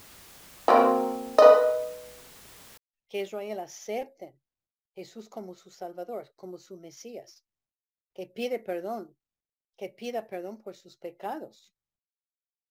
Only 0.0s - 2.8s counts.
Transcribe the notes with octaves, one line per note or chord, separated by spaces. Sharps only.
F#3 A#3 C4
B4 D#5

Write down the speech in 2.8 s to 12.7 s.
que Israel acepte Jesús como su Salvador, como su Mesías, que pide perdón, que pida perdón por sus pecados.